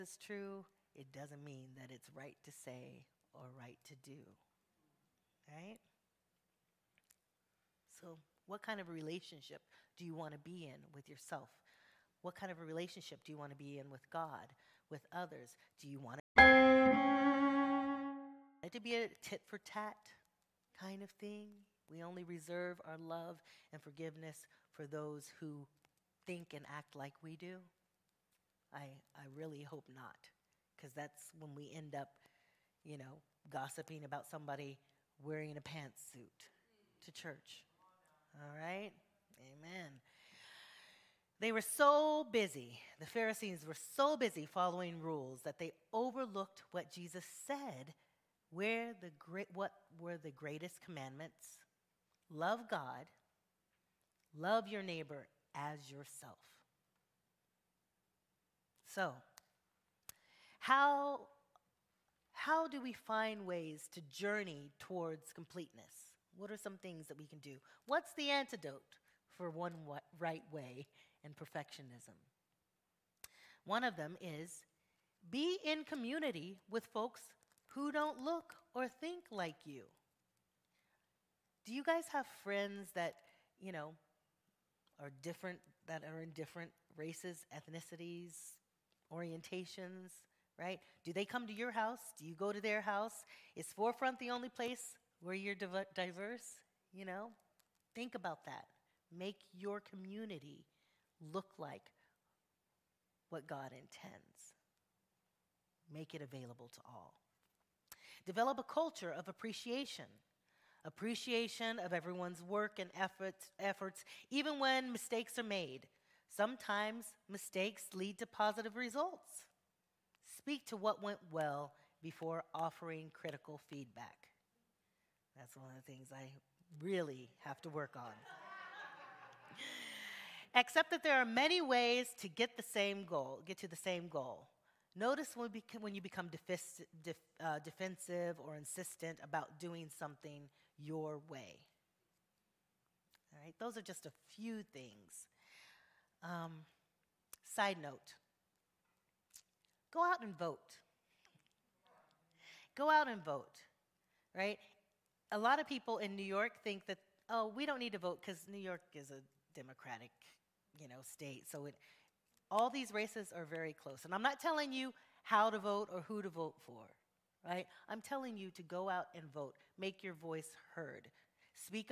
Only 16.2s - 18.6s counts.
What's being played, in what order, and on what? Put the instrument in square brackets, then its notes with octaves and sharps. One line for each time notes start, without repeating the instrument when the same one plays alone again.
[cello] C4 [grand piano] G5 G#6 C7
[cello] C#4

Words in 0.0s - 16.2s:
it's true, it doesn't mean that it's right to say or right to do. Right? So, what kind of a relationship do you want to be in with yourself? What kind of a relationship do you want to be in with God, with others? Do you want